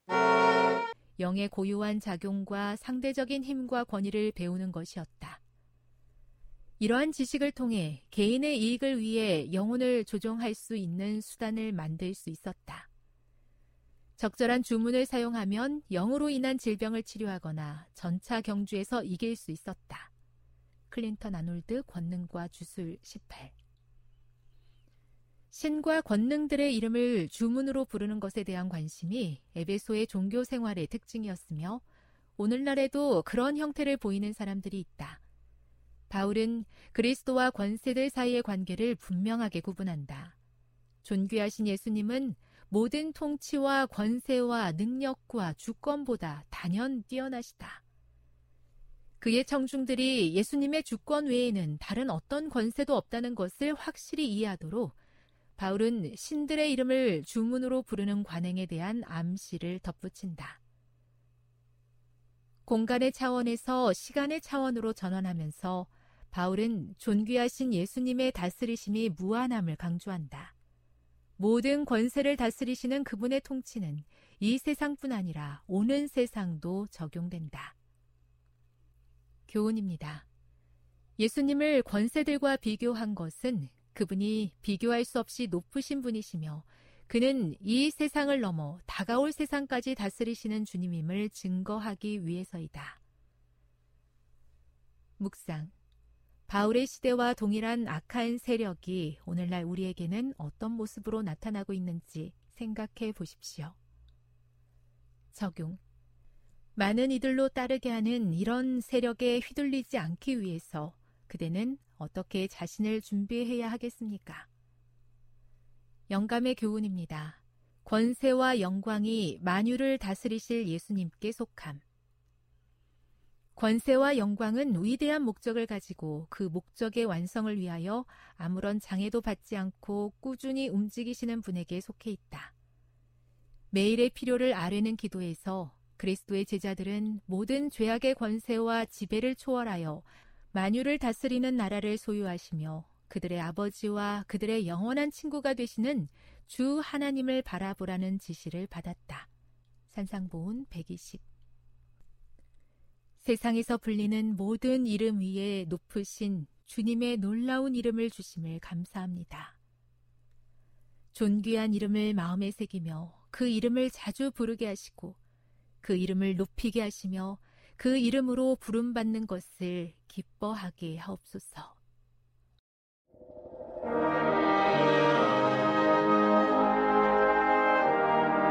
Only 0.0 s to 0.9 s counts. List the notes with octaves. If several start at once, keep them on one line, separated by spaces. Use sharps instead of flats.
C3 F#3 A3 A#4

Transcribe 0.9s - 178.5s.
영의 고유한 작용과 상대적인 힘과 권위를 배우는 것이었다. 이러한 지식을 통해 개인의 이익을 위해 영혼을 조종할 수 있는 수단을 만들 수 있었다. 적절한 주문을 사용하면 영으로 인한 질병을 치료하거나 전차 경주에서 이길 수 있었다. 클린턴 아놀드 권능과 주술 18 신과 권능들의 이름을 주문으로 부르는 것에 대한 관심이 에베소의 종교 생활의 특징이었으며 오늘날에도 그런 형태를 보이는 사람들이 있다. 바울은 그리스도와 권세들 사이의 관계를 분명하게 구분한다. 존귀하신 예수님은 모든 통치와 권세와 능력과 주권보다 단연 뛰어나시다. 그의 청중들이 예수님의 주권 외에는 다른 어떤 권세도 없다는 것을 확실히 이해하도록 바울은 신들의 이름을 주문으로 부르는 관행에 대한 암시를 덧붙인다. 공간의 차원에서 시간의 차원으로 전환하면서 바울은 존귀하신 예수님의 다스리심이 무한함을 강조한다. 모든 권세를 다스리시는 그분의 통치는 이 세상뿐 아니라 오는 세상도 적용된다. 교훈입니다. 예수님을 권세들과 비교한 것은 그분이 비교할 수 없이 높으신 분이시며 그는 이 세상을 넘어 다가올 세상까지 다스리시는 주님임을 증거하기 위해서이다. 묵상. 바울의 시대와 동일한 악한 세력이 오늘날 우리에게는 어떤 모습으로 나타나고 있는지 생각해 보십시오. 적용. 많은 이들로 따르게 하는 이런 세력에 휘둘리지 않기 위해서 그대는 어떻게 자신을 준비해야 하겠습니까? 영감의 교훈입니다. 권세와 영광이 만유를 다스리실 예수님께 속함. 권세와 영광은 위대한 목적을 가지고 그 목적의 완성을 위하여 아무런 장애도 받지 않고 꾸준히 움직이시는 분에게 속해 있다. 매일의 필요를 아뢰는 기도에서 그리스도의 제자들은 모든 죄악의 권세와 지배를 초월하여 만유를 다스리는 나라를 소유하시며 그들의 아버지와 그들의 영원한 친구가 되시는 주 하나님을 바라보라는 지시를 받았다. 산상보훈 120 세상에서 불리는 모든 이름 위에 높으신 주님의 놀라운 이름을 주심을 감사합니다. 존귀한 이름을 마음에 새기며 그 이름을 자주 부르게 하시고 그 이름을 높이게 하시며 그 이름으로 부름받는 것을 기뻐하게 하옵소서.